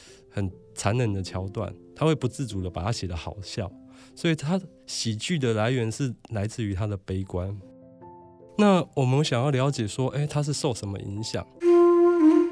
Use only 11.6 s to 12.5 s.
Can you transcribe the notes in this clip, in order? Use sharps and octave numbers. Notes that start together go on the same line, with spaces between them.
F4
D#4
F4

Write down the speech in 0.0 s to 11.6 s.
很残忍的桥段，他会不自主的把它写的好笑。所以他喜剧的来源是来自于他的悲观。那我们想要了解说，哎，他是受什么影响？